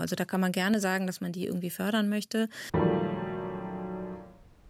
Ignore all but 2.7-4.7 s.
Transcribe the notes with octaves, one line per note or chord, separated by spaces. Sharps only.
F#2 A#2 D#3 F3 G3 A3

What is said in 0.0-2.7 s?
Also da kann man gerne sagen, dass man die irgendwie fördern möchte.